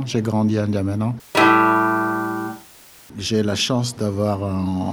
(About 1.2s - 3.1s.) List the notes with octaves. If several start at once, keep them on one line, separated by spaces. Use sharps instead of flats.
A2 G3